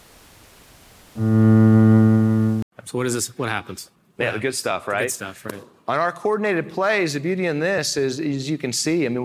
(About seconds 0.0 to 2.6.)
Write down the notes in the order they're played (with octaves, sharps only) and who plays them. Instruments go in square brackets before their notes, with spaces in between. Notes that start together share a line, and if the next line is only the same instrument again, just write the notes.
[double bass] A2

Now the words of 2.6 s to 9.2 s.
So what is this? What happens? Yeah, yeah. the good stuff, right? The good stuff, right? On our coordinated plays, the beauty in this is, as you can see, I mean,